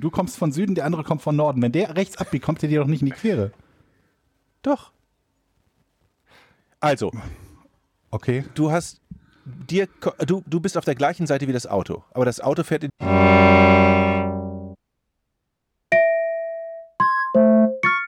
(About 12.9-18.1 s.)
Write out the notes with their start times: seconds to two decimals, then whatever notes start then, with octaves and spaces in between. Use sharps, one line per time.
13.05 F#2 G3
15.92 E5 A#6 D7
17.00 C6 G#6
17.35 A3 C5
17.83 C#6 F6 A6 C#7